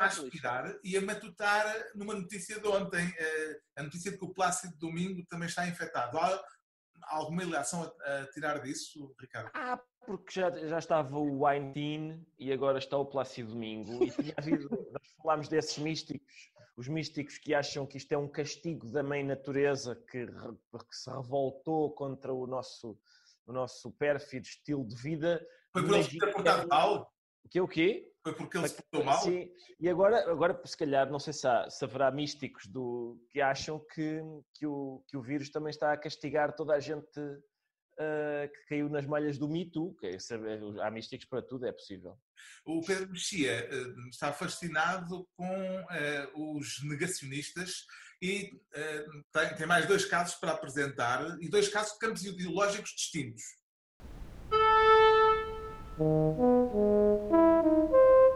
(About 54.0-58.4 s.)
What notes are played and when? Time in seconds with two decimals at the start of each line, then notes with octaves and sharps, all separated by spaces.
54.52 A4
55.99 D#3
56.37 B3
56.73 G#3
57.31 E4
57.63 D#4
57.93 C5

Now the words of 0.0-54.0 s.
A aspirar e a matutar numa notícia de ontem. Eh, a notícia de que o Plácido Domingo também está infectado. Alguma ilação a, a tirar disso, Ricardo? Ah, porque já, já estava o Weinstein e agora está o Plácido Domingo. E tinha havido, nós falámos desses místicos, os místicos que acham que isto é um castigo da mãe natureza que, que se revoltou contra o nosso o nosso pérfido estilo de vida. Foi por ele se ter portado mal? O quê? O quê? Foi porque ele se portou mal? Sim, e agora, agora se calhar, não sei se, há, se haverá místicos do, que acham que, que, o, que o vírus também está a castigar toda a gente uh, que caiu nas malhas do Me Too, que é, há místicos para tudo, é possível. O Pedro Mexia uh, está fascinado com uh, os negacionistas e tem, tem, mais dois casos para apresentar e dois casos de campos ideológicos distintos.